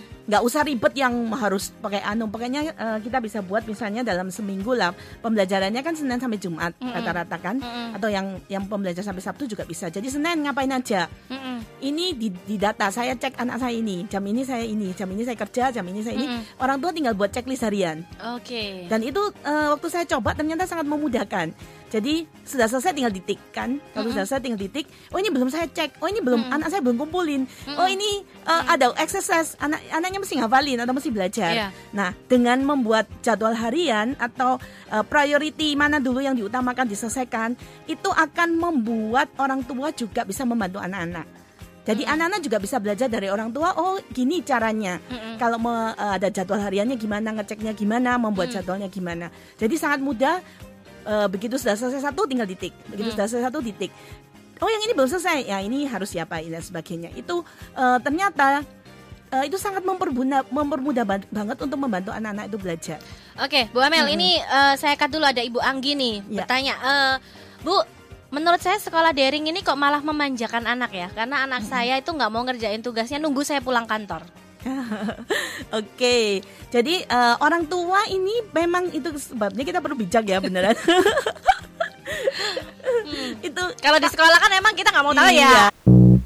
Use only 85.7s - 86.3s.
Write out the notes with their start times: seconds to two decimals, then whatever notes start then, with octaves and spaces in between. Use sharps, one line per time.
85.87 B1